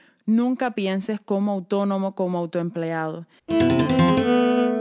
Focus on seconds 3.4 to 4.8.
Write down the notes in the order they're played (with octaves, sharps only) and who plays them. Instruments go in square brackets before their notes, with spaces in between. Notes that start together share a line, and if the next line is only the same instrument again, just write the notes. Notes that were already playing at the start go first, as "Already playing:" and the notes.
[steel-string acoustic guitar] A3 [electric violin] E4
[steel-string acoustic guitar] B2
C3
D3
[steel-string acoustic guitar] E3 [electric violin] C4
[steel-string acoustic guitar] F3
G#3
A3
[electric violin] B3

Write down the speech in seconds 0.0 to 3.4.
Nunca pienses como autónomo, como autoempleado.